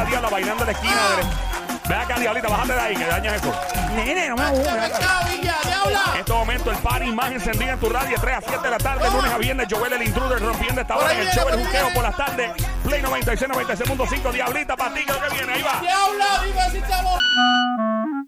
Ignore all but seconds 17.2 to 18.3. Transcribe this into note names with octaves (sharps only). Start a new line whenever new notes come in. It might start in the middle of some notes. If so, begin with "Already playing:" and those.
Already playing: F#6
B3
A3
D#4
C#4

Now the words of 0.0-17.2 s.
diabla bailando en la esquina. de- Ve acá, diablita, bájate de ahí, que dañas eso. Nene, no me gusta. Momento, el party más encendido en tu radio, 3 a 7 de la tarde, lunes a viernes, Joel el intruder rompiendo esta hora en el show El Juqueo por las tardes. Play 96, 96.5, diablita, para ti, que lo que viene, ahí va. Diabla, dime si estamos